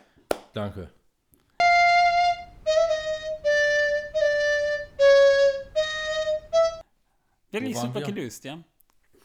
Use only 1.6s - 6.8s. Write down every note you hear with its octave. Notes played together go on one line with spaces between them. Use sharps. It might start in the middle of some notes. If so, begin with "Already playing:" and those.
Already playing: F5
D#5
E5
D#5
D5
D#5
D5
C#5
D#5
E5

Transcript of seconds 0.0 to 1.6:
Danke.